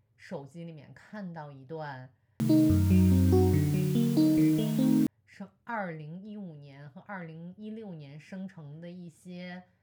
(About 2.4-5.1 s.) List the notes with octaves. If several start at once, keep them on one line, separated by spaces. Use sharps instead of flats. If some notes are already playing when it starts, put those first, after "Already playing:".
Already playing: C3 D#3 A3
D#4
F#2
F#3
C4
F#4
D3
F#3
A#3
D#4
D#3
A3
C4